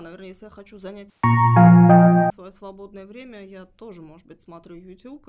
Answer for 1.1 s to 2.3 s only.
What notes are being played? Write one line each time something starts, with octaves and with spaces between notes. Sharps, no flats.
A#2 A#5 C#6
F3 F5 G#5
F3 D#5 G5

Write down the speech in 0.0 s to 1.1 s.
наверное, если я хочу занять